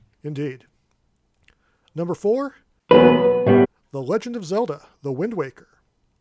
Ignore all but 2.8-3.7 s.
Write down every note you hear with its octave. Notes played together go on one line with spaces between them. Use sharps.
E2 B2 F#3 B3 B4
A2 G3 B3